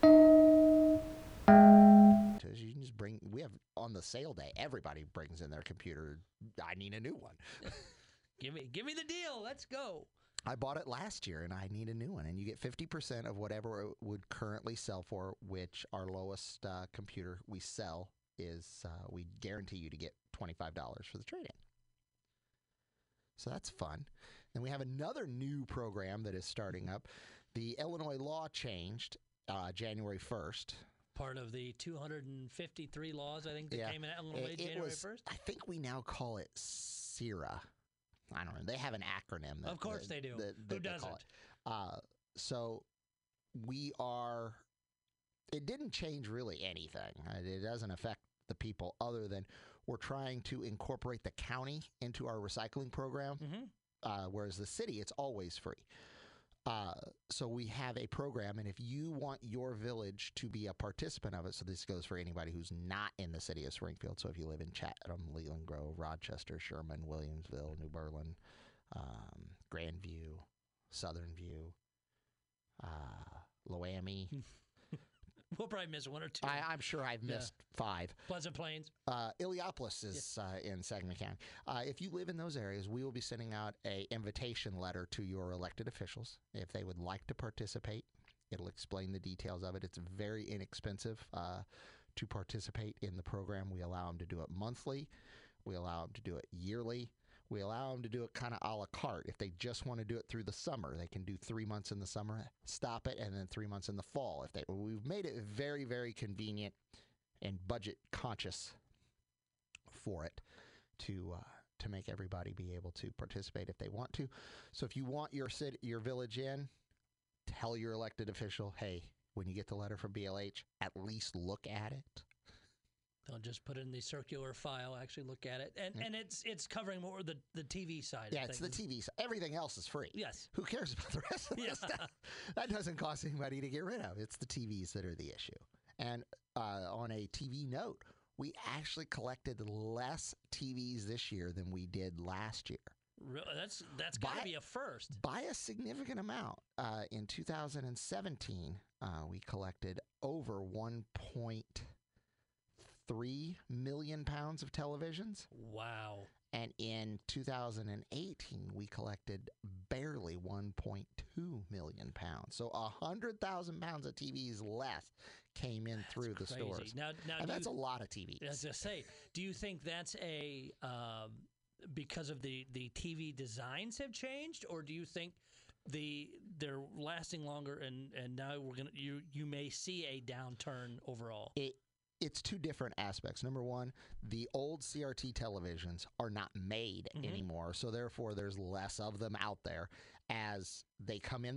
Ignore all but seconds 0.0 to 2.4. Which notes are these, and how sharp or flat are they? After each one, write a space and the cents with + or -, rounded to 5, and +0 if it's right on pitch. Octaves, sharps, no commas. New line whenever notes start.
D#4 -25 D#5 +35
G#3 -5 E5 +15 G5 +0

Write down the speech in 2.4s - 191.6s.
to us. You can just bring, we have on the sale day, everybody brings in their computer. I need a new one. Give me give me the deal. Let's go. I bought it last year and I need a new one. And you get 50% of whatever it would currently sell for, which our lowest uh, computer we sell is uh, we guarantee you to get $25 for the trade in. So that's fun. Then we have another new program that is starting up. The Illinois law changed uh, January 1st. Part of the 253 laws, I think, that came in It- January was- 1st. I think we now call it CIRA. I don't know. They have an acronym. That, Of course that- they do. that- Who doesn't? Uh, so we are. It didn't change really anything. Uh, It doesn't affect the people other than we're trying to incorporate the county into our recycling program, Mhm. uh, whereas the city it's always free. Uh, so we have a program, and if you want your village to be a participant of it, so this goes for anybody who's not in the city of Springfield. So if you live in Chatham, Leland Grove, Rochester, Sherman, Williamsville, New Berlin, um, Grandview, Southern View, uh, Loami. We'll probably miss one or two. I, I'm sure I've Yeah. missed five. Pleasant Plains. Uh, Iliopolis is uh, in Sangamon County. Uh, if you live in those areas, we will be sending out a invitation letter to your elected officials if they would like to participate. It'll explain the details of it. It's very inexpensive uh, to participate in the program. We allow them to do it monthly. We allow them to do it yearly. We allow them to do it kind of a la carte. If they just want to do it through the summer, they can do three months in the summer, stop it, and then three months in the fall. If they, we've made it very, very convenient and budget conscious for it to uh, to make everybody be able to participate if they want to. So if you want your city, your village in, tell your elected official, hey, when you get the letter from BLH, at least look at it. They'll just put it in the circular file, actually look at it, and and it's it's covering more the the TV side. Yeah, it's the. TV. side. Everything else is free. Yes. Who cares about the rest of the stuff? That doesn't cost anybody to get rid of. It's the TVs that are the issue. And uh, on a TV note, we actually collected less TVs this year than we did last year. Re- That's that's got to be a first. by a significant amount. Uh, in 2017, uh, we collected over 1.3 million pounds of televisions. Wow. And in 2018, we collected barely 1.2 million pounds. So 100,000 pounds of TVs less came in through the stores. Now now and that's you, a lot of TVs. As I say, do you think that's a um, because of the the TV designs have changed, or do you think the they're lasting longer and and now we're gonna you you may see a downturn overall? it it's two different aspects. Number one, the old CRT televisions are not made Mhm. anymore, so therefore there's less of them out there. As they come in